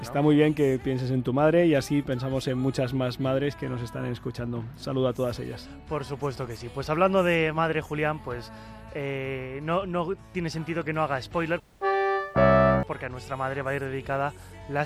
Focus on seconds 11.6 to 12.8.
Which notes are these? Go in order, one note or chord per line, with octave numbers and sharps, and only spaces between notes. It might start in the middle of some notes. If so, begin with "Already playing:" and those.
G4 D5
C2 C#5 D5 E5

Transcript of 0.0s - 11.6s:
Está muy bien que pienses en tu madre y así pensamos en muchas más madres que nos están escuchando. Saludo a todas ellas. Por supuesto que sí. Pues hablando de madre Julián, pues eh, no, no tiene sentido que no haga spoiler